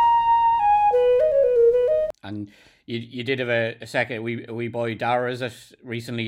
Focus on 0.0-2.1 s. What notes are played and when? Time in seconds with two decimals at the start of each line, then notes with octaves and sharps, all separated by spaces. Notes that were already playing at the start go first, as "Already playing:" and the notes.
Already playing: A#5
0.59 G#5
0.92 B4
1.20 D#5
1.31 C#5
1.43 B4
1.56 A#4
1.72 B4
1.88 D#5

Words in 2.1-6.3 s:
And you you did have a, a second wee wee boy Dara is it recently?